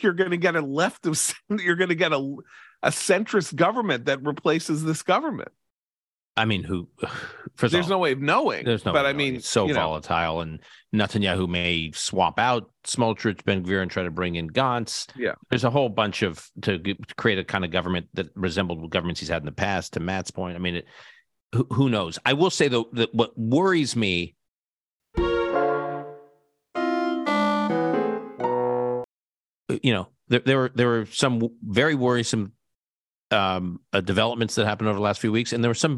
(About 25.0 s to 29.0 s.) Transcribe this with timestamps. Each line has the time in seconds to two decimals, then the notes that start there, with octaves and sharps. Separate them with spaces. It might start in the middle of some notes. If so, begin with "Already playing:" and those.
25.17 F4 A#4 C#5
25.53 D3 C5 C#5 F5
26.75 C4 E4 F4 D#5
27.26 G#3 D4
27.70 E3 B3 C#5
27.93 A3 C4 G#4
28.40 B2 F#5 A#5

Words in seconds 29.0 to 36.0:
you know, there there were there were some very worrisome um, uh, developments that happened over the last few weeks, and there were some